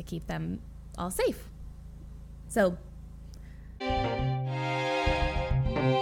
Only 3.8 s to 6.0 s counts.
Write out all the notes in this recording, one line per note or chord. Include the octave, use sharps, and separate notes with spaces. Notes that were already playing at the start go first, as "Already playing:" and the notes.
Already playing: C4 G4 D5
G2
G#2
A#2
C3
D#4 G4 C5 F5 G#5
D3
D#3
D3
C3
A#2 G4 C5 G5
D3
C3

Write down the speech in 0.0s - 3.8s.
keep them all safe. So